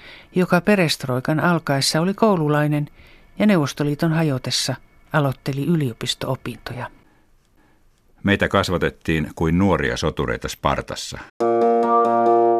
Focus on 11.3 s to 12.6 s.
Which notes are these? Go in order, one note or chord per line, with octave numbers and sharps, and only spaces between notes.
A#2
A#2
A#3
A#2
A#2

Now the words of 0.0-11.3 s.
joka perestroikan alkaessa oli koululainen ja Neuvostoliiton hajotessa aloitteli yliopisto-opintoja. Meitä kasvatettiin kuin nuoria sotureita Spartassa.